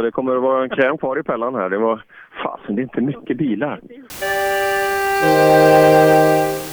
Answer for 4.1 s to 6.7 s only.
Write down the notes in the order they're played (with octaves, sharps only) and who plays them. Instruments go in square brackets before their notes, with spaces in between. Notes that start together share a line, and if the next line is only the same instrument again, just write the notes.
[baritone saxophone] G4 [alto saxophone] D5
[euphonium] D#3 [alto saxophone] C5
[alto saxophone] C5